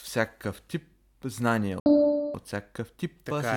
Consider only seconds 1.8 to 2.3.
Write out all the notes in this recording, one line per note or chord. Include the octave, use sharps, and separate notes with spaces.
D4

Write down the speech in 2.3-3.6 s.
от всякакъв тип, така